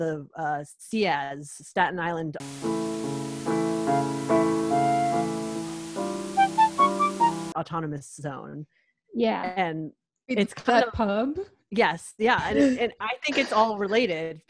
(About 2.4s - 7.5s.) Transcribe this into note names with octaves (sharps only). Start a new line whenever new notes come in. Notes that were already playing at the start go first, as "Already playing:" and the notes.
Already playing: C#3
E3 A3 E4
C#3
E3 A3 E4
C#3 F5
E3 A3 E4 E5
C#3 F5
E3 A3 E4
E3
G3 D4 F4
E3 G5
A5
G3 D4 F4 C#6
D6
E3 A#5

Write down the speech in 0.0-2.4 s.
the uh, SIAZ Staten Island